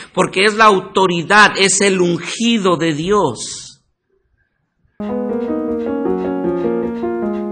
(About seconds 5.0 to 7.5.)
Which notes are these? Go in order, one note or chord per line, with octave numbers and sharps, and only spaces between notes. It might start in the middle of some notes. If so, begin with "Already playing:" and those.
Already playing: G#3
B3
A#3
D#4
A#3
C#4
F#3
C#4
F3
A#3
A#3
F4
G#3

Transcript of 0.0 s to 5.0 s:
Porque es la autoridad, es el ungido de Dios.